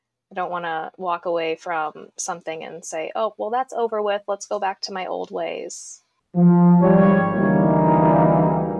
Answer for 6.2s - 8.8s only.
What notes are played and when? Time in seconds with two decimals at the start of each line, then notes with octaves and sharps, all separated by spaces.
6.36 F3
6.81 G#1 G3 C#5
7.35 D2 D3 E3 G3 A#3 D#4